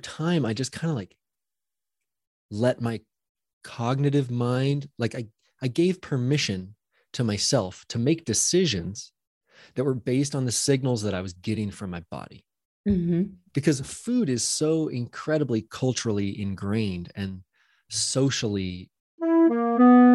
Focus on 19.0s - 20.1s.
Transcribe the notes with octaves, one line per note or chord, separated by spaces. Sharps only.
E4
A#3
B3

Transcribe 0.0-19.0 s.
time, I just kind of like let my cognitive mind, like I, I gave permission to myself to make decisions that were based on the signals that I was getting from my body. Mm-hmm. Because food is so incredibly culturally ingrained and socially